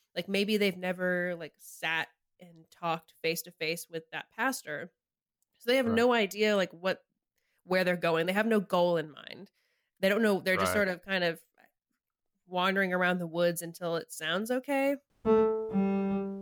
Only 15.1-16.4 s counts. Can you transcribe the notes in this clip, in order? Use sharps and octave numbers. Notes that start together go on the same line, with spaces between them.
A3
G3